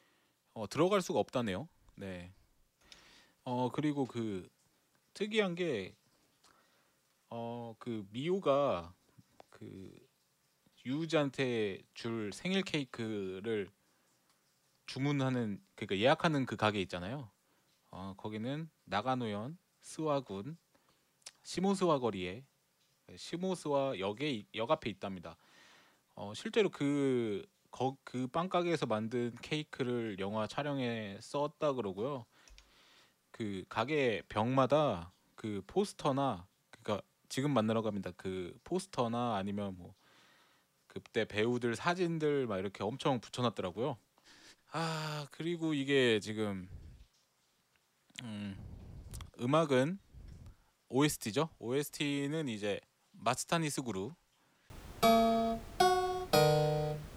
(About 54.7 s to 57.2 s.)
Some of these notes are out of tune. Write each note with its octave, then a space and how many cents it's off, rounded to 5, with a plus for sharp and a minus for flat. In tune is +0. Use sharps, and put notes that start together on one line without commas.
A#3 -45 G#4 +30 D6 -45
F#4 +0 F#5 -40
D3 +45 A#4 +45 D#5 +0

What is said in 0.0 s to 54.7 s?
어, 들어갈 수가 없다네요. 네. 어 그리고 그 특이한 게 어 그 미오가 그 유우지한테 줄 생일 케이크를 주문하는 그러니까 예약하는 그 가게 있잖아요. 어 거기는 나가노현 스와군 시모스와 거리에 시모스와 역에 역 앞에 있답니다. 어 실제로 그 거, 그 빵가게에서 만든 케이크를 영화 촬영에 썼다 그러고요. 그 가게 벽마다 그 포스터나 그러니까 지금 만나러 갑니다. 그 포스터나 아니면 뭐 그때 배우들 사진들 막 이렇게 엄청 붙여놨더라고요. 아 그리고 이게 지금 음, 음악은 OST죠. OST는 이제 마츠타니 스구루.